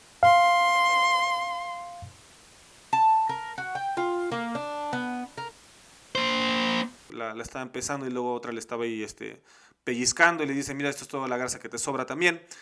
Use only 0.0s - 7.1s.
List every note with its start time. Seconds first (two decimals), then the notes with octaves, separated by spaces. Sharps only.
0.23 F5 C6
2.93 A5
3.29 A#4
3.58 F#4
3.75 G5
3.97 F4
4.32 A#3
4.55 D4
4.93 B3
5.38 A#4
6.15 A#3 C5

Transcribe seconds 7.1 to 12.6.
la, la, estaba empezando y luego otra le estaba ahí, este, pellizcando y le dice, mira, esto es toda la grasa que te sobra también.